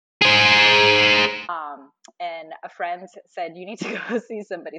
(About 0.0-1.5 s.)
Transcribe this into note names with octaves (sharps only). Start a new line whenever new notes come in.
G#4 C5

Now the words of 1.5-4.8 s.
Um, and a friend said, You need to go see somebody.